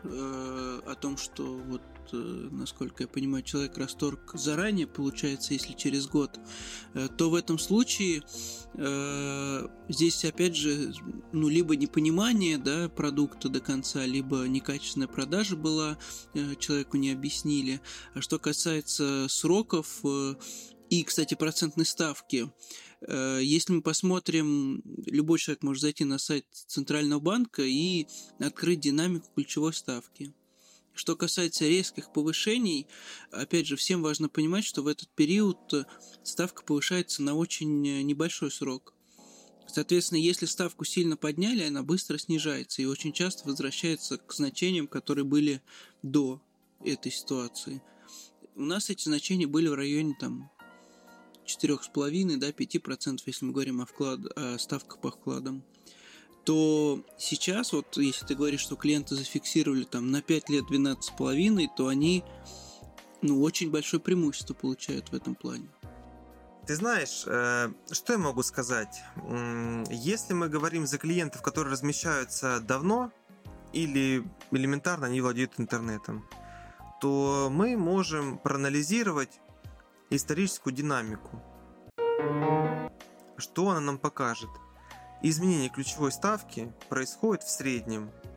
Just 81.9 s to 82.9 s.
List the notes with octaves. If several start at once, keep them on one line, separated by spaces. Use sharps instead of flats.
A#4
D3
D#3
B3